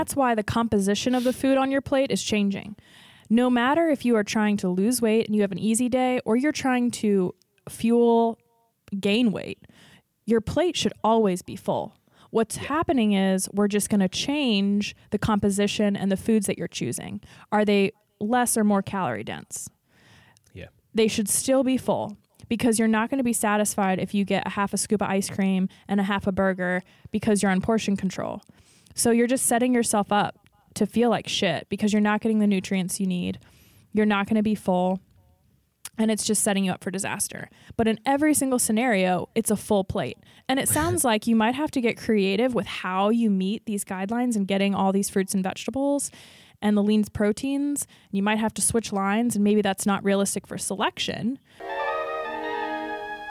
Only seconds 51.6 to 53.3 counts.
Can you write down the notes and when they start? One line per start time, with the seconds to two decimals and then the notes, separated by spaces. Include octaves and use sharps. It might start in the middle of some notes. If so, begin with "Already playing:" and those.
Already playing: E4 G4 A#4 C#5 F5
51.69 A5
51.79 D5
51.88 D#5
52.07 D#5
52.25 A#3 D#4 G#4 A5
52.44 A#5
52.54 A5
52.63 G#5